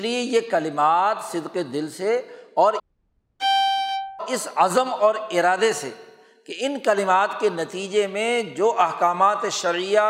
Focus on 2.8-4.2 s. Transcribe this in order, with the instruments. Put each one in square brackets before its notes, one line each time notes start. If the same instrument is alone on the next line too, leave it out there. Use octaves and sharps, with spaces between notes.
[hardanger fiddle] G5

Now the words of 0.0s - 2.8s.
لیے یہ کلمات صدق دل سے اور